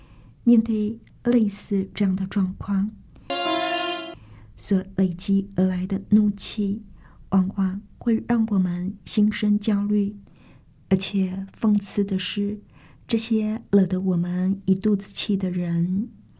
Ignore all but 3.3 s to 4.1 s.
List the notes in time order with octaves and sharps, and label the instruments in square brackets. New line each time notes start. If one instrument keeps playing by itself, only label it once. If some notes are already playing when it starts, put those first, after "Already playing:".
Already playing: [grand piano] C#4 [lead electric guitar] F4
[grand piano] E4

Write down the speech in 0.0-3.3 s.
面对。类似这样的状况